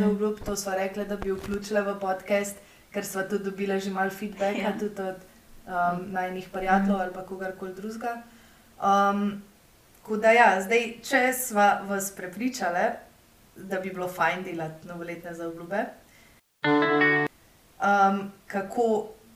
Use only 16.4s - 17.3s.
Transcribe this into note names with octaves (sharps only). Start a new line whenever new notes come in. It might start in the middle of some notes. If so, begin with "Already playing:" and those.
D3 D4
E4
D3
F#4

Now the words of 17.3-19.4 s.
um, kako